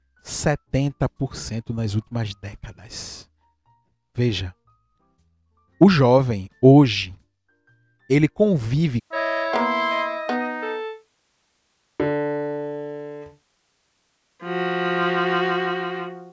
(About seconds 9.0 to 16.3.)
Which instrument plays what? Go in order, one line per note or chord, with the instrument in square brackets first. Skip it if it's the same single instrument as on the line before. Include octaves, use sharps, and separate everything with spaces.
[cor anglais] E4 [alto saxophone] C#5 [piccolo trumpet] D#5
[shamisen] A#3 B3 [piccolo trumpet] C6
[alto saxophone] D#5
[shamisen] B3 [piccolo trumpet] D#4
[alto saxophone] A4
[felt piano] D3
[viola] F3 F#4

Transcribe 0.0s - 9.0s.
70% nas últimas décadas. Veja, o jovem, hoje, ele convive